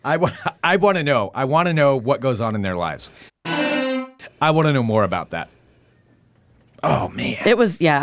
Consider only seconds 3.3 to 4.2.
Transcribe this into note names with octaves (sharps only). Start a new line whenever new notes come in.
E3
D4
C4
D4
C4